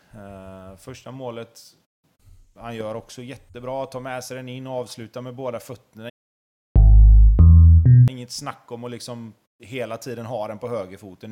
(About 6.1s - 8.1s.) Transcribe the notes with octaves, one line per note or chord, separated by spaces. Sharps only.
G#1
E2
B2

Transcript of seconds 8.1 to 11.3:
Inget snack om att liksom hela tiden ha den på högerfoten.